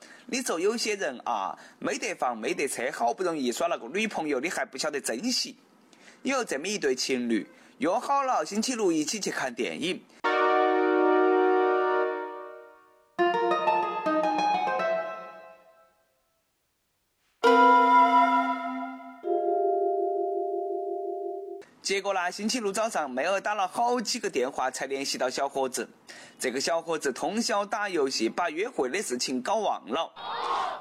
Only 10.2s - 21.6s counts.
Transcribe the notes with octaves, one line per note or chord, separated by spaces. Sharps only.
D#4 F#4 A#4 D5
F4
A#4
D#5
A5
G#4
D#4
G#5
G#5
F#5
C5
E5
C4 A#4 B4 F5 B5
F4 G4 G#4 D#5 F5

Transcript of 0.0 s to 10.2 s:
你说有些人啊，没得房没得车，好不容易耍了个女朋友，你还不晓得珍惜。有这么一对情侣，约好了星期六一起去看电影。